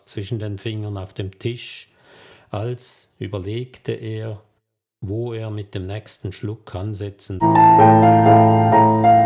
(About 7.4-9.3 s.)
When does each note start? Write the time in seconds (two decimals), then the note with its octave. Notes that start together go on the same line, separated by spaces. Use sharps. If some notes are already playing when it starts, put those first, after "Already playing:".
Already playing: A2 E3 A#5
7.55 A5
7.79 A2 G5
8.02 F5
8.26 A2 F5
8.72 A2 A#5
9.04 F5